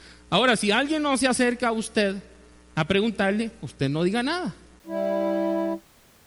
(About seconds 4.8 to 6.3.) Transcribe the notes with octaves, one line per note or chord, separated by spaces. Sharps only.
G3 E4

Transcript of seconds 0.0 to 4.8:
Ahora, si alguien no se acerca a usted a preguntarle, usted no diga nada,